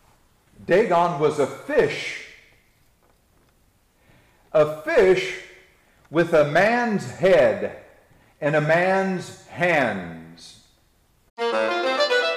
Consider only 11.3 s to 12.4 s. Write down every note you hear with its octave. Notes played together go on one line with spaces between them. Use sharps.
A#3
A2
F4
C4
D5
B4
E5